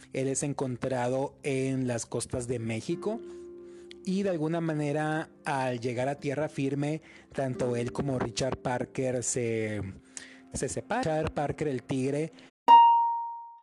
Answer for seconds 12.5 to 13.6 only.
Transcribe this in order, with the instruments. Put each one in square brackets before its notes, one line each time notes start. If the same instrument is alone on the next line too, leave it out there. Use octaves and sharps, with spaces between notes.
[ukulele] A#5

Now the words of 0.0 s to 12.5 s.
Él es encontrado en las costas de México. Y de alguna manera al llegar a tierra firme, tanto él como Richard Parker se, se separan. Richard Parker, el tigre,